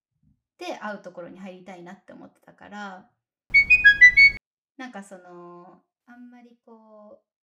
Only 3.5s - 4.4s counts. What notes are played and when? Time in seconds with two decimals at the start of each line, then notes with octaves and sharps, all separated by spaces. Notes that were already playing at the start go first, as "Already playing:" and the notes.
3.54 C#7
3.70 D#7
3.85 G#6
4.01 B6
4.17 C#7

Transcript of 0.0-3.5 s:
で会うところに入りたいなって思ってたから